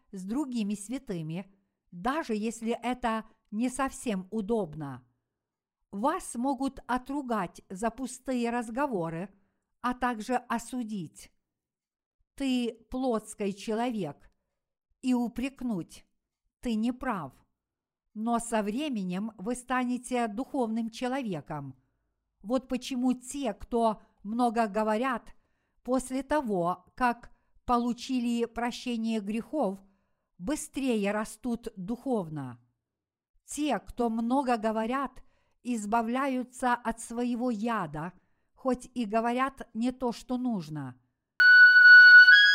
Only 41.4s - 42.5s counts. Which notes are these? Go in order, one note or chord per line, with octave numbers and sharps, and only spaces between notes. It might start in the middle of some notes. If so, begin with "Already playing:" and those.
Already playing: F#6
F#6
G#6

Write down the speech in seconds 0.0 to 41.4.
с другими святыми, даже если это не совсем удобно. Вас могут отругать за пустые разговоры, а также осудить. Ты плотский человек и упрекнуть. Ты не прав. Но со временем вы станете духовным человеком. Вот почему те, кто много говорят, после того, как получили прощение грехов, быстрее растут духовно. Те, кто много говорят, избавляются от своего яда, хоть и говорят не то, что нужно.